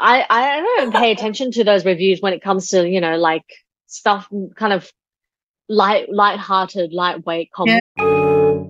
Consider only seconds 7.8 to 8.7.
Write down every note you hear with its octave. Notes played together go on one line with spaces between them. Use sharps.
F#2 D3 A4 G#5 D#6